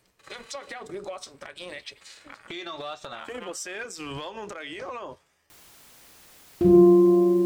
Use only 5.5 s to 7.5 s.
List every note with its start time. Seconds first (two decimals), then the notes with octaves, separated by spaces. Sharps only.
6.61 F#3 F4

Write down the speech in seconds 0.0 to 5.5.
Só que é, os guris gostam de um traguinho, né, tchê? Quem não gosta, né? E vocês vão num traguinho ou não?